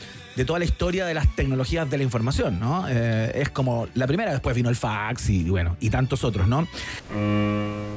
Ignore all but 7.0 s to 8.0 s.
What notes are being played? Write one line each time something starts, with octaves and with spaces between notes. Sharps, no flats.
G#2